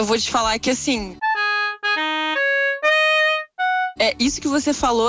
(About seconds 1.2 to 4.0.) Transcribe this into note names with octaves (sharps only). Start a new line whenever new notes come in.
A5
G#4
G#4
D#4
C#5
D#5
F#5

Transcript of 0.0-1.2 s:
vou te falar que assim,